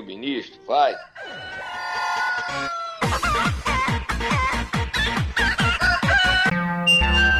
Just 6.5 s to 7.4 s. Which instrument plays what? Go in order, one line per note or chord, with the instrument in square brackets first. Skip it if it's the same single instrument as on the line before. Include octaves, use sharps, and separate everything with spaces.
[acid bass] F3
[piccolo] F7
[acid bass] C#2 [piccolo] A5
[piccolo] G6